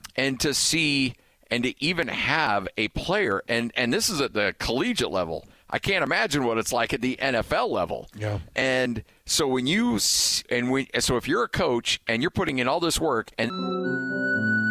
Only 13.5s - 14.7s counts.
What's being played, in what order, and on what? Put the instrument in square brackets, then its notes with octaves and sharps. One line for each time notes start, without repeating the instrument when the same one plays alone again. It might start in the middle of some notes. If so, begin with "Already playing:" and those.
Already playing: [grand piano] F#3 [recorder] E6
[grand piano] C4 F#4
[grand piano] C3 [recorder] F#6
[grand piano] G3 C4
A2